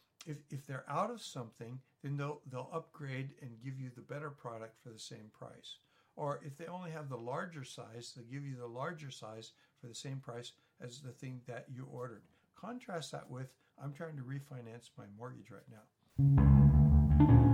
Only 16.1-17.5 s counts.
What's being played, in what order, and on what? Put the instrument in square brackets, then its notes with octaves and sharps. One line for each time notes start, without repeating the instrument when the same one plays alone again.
[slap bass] C#3
C#2
D2
D2
D2
D2
D4
A#2 C#4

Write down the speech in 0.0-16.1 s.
if, if they're out of something, then they'll they'll upgrade and give you the better product for the same price. Or if they only have the larger size, they'll give you the larger size for the same price as the thing that you ordered. Contrast that with I'm trying to refinance my mortgage right now.